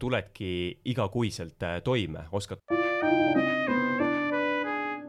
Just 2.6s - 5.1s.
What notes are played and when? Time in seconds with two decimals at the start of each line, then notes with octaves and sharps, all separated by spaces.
2.70 F4 D5
3.02 D#4 G5
3.10 F4
3.20 D#4
3.27 D4
3.35 C4 D#5
3.68 B3 C5
3.99 D4 D5
4.32 B4
4.65 G#4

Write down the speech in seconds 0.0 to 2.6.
tuledki igakuiselt äh, toime, oskad